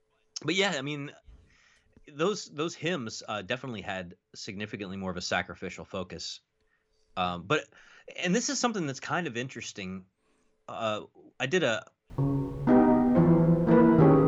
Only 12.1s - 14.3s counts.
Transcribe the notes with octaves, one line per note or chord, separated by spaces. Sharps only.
C#3
B3 D#4 G4
E3 F3 E4 C5
A#3 E4 A#4 B4
D#3 C#4 G4 G#4 C#5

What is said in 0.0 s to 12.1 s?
but yeah, I mean, those those hymns uh, definitely had significantly more of a sacrificial focus. Um, but and this is something that's kind of interesting. Uh, I did a